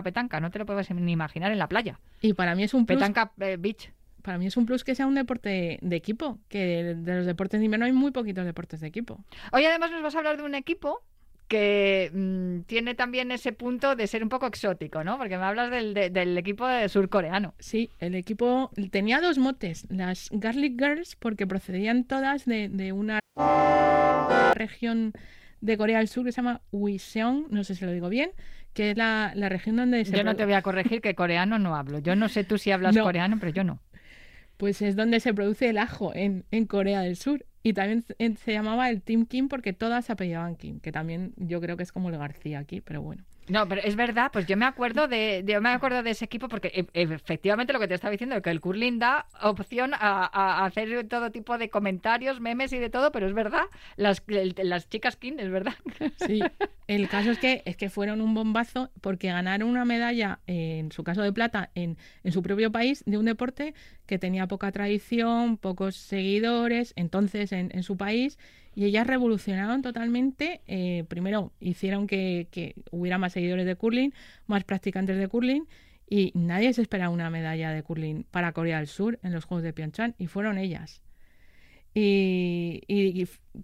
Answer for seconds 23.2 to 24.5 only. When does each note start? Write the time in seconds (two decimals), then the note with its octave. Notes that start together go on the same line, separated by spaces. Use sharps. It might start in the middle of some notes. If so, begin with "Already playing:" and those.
23.38 D#2 D3 C4 D4
24.29 F3 G3 A#3 C4 F4 B4